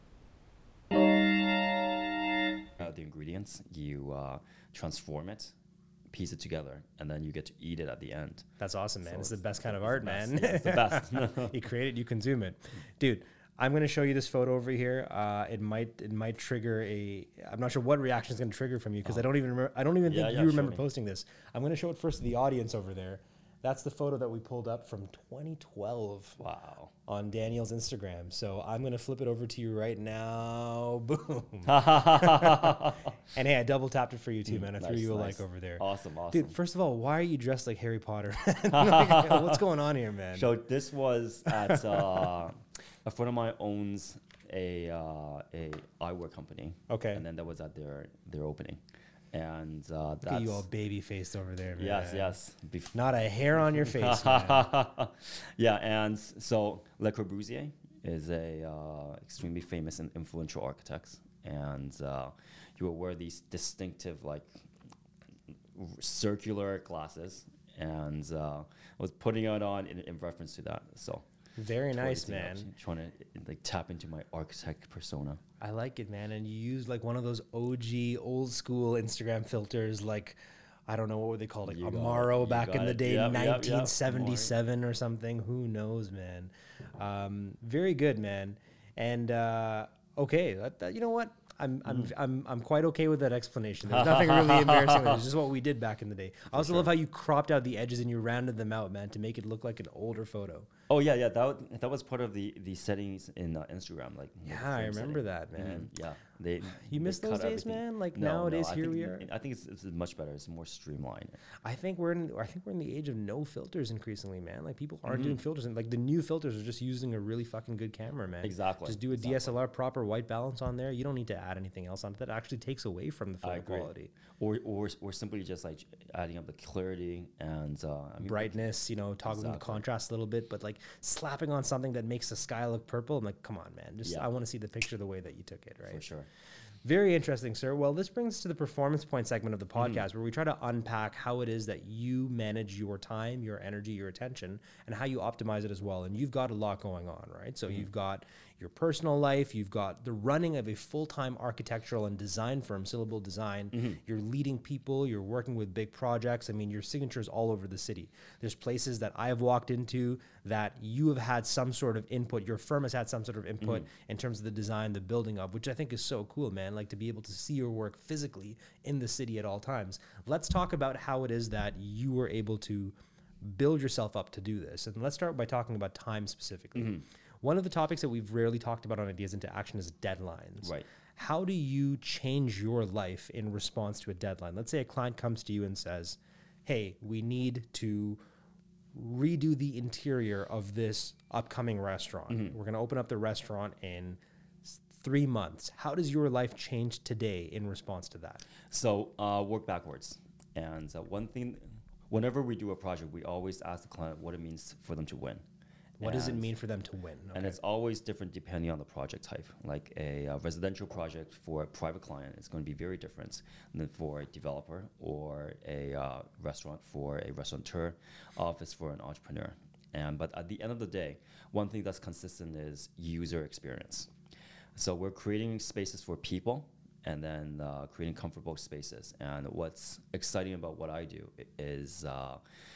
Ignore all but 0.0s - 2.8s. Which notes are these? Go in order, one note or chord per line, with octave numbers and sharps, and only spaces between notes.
G3 D#4 C#5 F5 A5 A#5